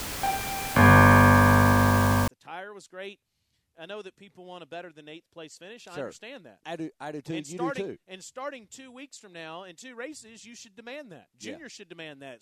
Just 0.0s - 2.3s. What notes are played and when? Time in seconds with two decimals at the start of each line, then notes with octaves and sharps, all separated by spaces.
0.23 G5
0.76 G1